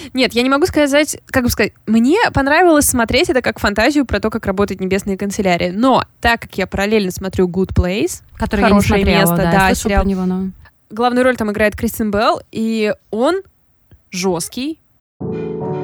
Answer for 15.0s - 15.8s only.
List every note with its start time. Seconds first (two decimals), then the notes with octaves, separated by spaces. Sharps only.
15.20 E2 C#3 F#3 A3
15.60 D3 F#3 A#5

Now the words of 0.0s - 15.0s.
Нет, я не могу сказать, как бы сказать, мне понравилось смотреть это как фантазию про то, как работает небесная канцелярия. Но так как я параллельно смотрю Good Place, который я не Хорошее смотрела, место, да, да, я сериал. него, но... главную роль там играет Кристин Белл, и он жесткий,